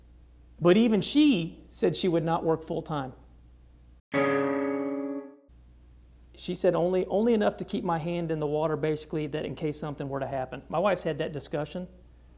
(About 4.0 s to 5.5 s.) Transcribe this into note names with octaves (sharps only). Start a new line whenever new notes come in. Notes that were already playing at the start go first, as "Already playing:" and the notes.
C#4 D4 G#4 C#5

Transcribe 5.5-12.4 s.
She said only, only enough to keep my hand in the water, basically, that in case something were to happen. My wife's had that discussion.